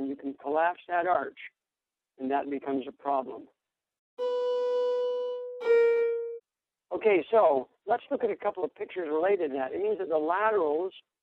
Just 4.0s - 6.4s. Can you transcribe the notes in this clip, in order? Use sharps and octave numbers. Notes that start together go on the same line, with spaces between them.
B4
A#4